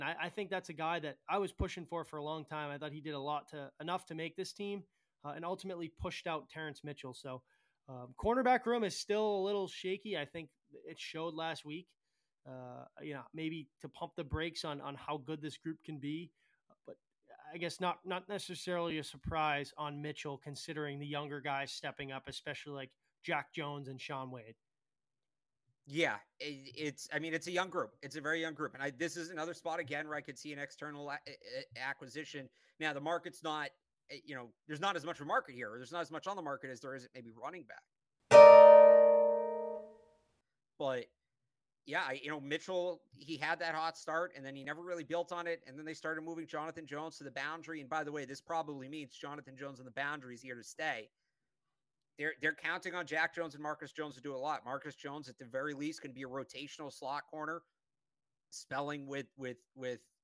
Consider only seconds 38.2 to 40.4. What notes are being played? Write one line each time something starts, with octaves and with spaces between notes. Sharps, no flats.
A3 A#4 D5 D#5